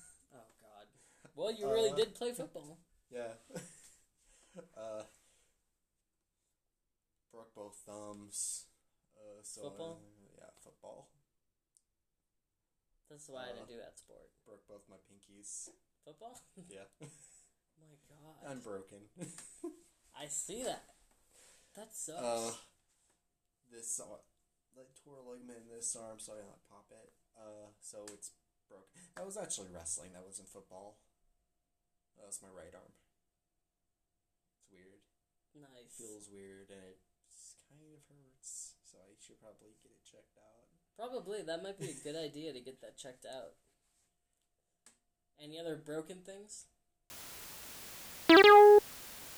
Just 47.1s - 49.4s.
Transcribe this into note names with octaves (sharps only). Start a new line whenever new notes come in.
E4
G4
G#4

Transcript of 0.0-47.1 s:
Oh god. Well, you really Uh, did play football. yeah. uh, broke both thumbs. Uh, so Football? yeah, football. That's why I uh, didn't do that sport. Broke both my pinkies. Football? Yeah, my god. unbroken. I see that. That sucks. Uh, this uh, like tore a ligament in this arm, so I to pop it. Uh, so it's broken. That was actually wrestling. That wasn't football. That was my right arm. It's weird. nice. feels weird and it kind of hurts. So I should probably get it checked out. Probably that might be a good idea to get that checked out. Any other broken things?